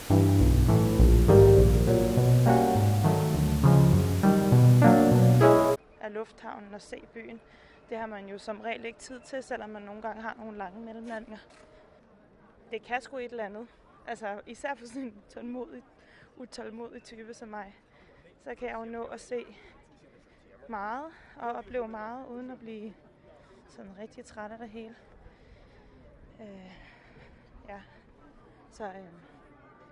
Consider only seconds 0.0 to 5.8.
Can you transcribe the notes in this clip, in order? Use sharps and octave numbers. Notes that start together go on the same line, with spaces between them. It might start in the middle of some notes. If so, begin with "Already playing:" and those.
G2 E3
B1
A2 E3
A#1
G#2 D#3 G3 A#3
A#1
A#2 F#3
B2
G3 A#3 C#4 F#4
G#2
D#3 F#3 A3
D2
C#3 F3 G#3
F#2
D#3 G3
B2
F#3 A#3 D4
B2
G#3 C#4 E4 G#4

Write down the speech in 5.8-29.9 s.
af lufthavnen og se byen, det har man jo som regel ikke tid til, selvom man nogle gange har nogle lange mellemlandinger. Det kan sgu et eller andet. Altså især for sådan en tålmodig, utålmodig type som mig, så kan jeg jo nå at se meget og opleve meget, uden at blive sådan rigtig træt af det hele. Øh, ja, så øh,